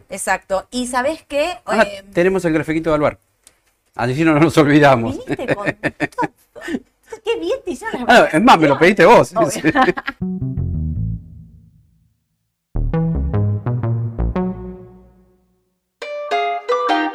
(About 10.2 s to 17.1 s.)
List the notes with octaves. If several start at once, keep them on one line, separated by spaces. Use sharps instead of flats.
F#3
C3
F1
D#2
A1
D#1
E3
C#2
G#2
B2
A#2
A#1
F#3
D5
G#4 F5
B4 D6
D#4 F4 G4 G5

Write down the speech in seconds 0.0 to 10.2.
Exacto. Y sabes qué? Ah, Eh, tenemos el grafiquito de Alvar. Así no nos olvidamos. viniste con Qué bien te hicieron Ah, es más, me lo pediste vos.